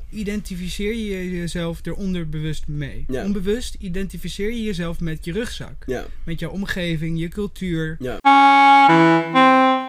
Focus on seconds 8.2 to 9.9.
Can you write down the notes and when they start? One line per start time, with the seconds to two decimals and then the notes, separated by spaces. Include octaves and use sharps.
8.26 C#4
8.89 E3
9.35 C4